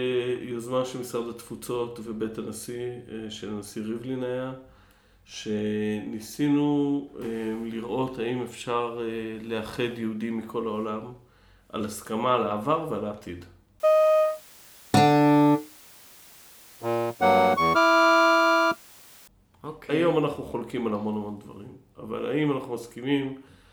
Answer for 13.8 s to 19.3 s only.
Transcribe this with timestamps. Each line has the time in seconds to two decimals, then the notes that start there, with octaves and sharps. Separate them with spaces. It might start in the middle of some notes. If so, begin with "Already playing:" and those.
13.84 D#5
14.94 D3 D4
16.82 A#2
17.21 G2 F#3 A#3 F#5
17.57 E2 C#6
17.75 E4 D6 F6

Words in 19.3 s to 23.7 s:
אוקיי. היום אנחנו חולקים על המון המון דברים, אבל האם אנחנו מסכימים